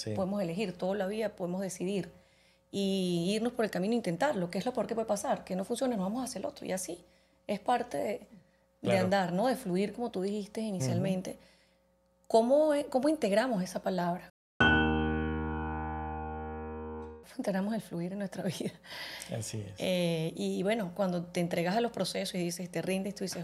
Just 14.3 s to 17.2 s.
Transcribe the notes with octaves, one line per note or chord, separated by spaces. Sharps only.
D#2 F#6 E7 G7